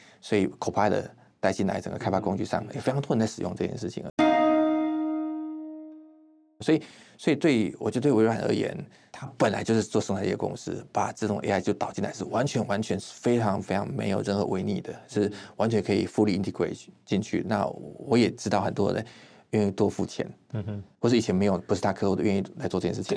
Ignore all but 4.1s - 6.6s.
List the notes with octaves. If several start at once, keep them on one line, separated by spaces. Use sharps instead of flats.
D#4 F5